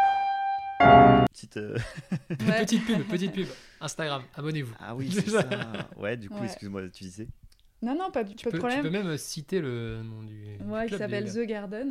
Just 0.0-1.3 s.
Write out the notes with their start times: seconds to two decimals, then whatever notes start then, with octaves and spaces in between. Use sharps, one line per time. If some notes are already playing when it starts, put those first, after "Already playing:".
Already playing: G5
0.80 C2 B2 G#3 C#4 F5